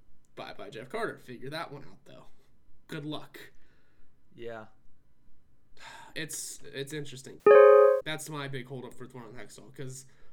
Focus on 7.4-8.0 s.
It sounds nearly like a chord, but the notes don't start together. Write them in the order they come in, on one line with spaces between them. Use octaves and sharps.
G#4 C#5 C5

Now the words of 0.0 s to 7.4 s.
"Bye bye Jeff Carter." Figure that one out though good luck. Yeah. It's it's interesting.